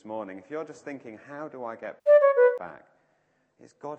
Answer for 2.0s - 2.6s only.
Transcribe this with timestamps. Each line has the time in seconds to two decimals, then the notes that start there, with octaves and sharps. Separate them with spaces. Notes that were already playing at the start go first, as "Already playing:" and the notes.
2.07 D5
2.21 C#5
2.36 B4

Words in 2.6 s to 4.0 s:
back? It's God